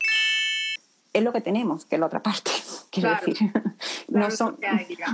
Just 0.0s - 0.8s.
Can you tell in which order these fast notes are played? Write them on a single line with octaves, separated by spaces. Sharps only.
E7 C#7 A6 G7 F#7